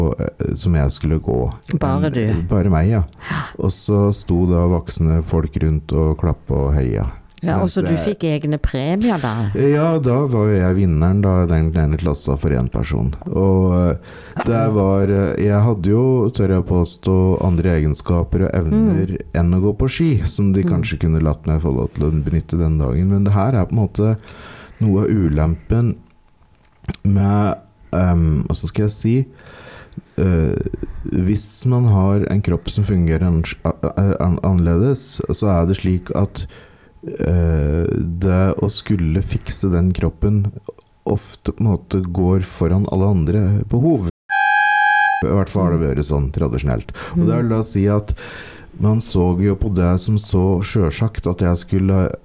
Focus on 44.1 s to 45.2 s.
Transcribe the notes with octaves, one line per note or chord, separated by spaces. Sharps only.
G5 G#5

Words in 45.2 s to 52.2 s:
I hvert fall har det vært sånn tradisjonelt. Og det vil da si at man så jo på det som så sjølsagt at jeg skulle